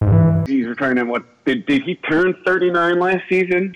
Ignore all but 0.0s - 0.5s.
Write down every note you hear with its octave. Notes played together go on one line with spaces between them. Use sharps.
G#2
G2
E3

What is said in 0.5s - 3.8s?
he's retiring in what? Did, did he turn 39 last season?